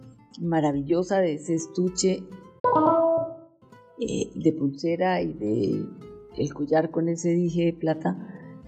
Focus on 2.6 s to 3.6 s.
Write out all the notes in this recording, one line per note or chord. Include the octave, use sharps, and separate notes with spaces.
B4
D#4
E4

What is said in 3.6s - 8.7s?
eh, de pulsera y de el collar con ese dije de plata